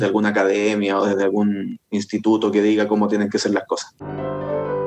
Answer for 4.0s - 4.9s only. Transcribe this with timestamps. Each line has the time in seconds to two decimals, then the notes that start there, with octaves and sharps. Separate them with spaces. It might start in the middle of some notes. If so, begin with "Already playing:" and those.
Already playing: G1 F#2 D3 G3
4.09 F#5
4.18 C5 E5
4.41 D5
4.49 A4 C5
4.64 G4 B4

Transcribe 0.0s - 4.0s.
alguna academia o desde algún instituto que diga cómo tienen que ser las cosas.